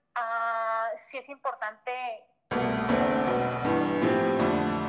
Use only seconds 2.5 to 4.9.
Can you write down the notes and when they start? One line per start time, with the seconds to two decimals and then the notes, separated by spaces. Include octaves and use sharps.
2.51 C2 B2 A3
2.89 E1 E2 D3 A3 C4
3.26 B1 B2 B3
3.64 G1 G2 E3
4.01 A2 F3 C4 G4
4.39 F2 D3 F3 A3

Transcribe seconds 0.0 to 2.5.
ah, sí es importante